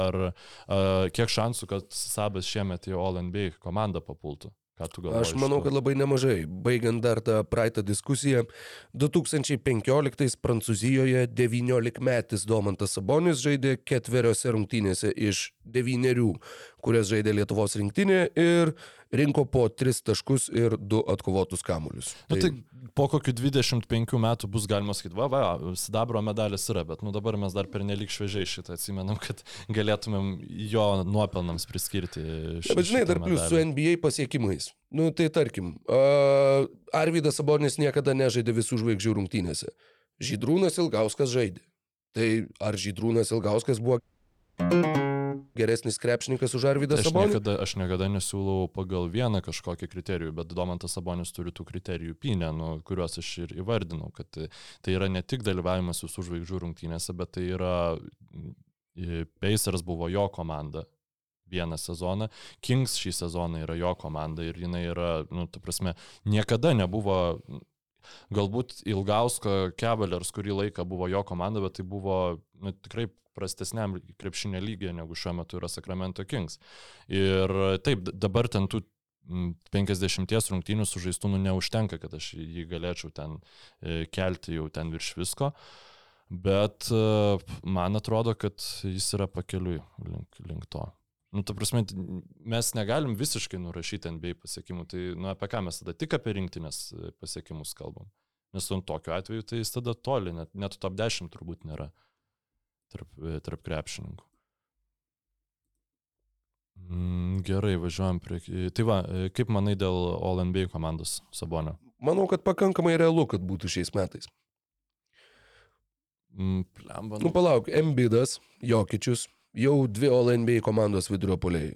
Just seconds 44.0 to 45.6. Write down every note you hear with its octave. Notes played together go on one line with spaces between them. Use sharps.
F2
F3
D#3
C#3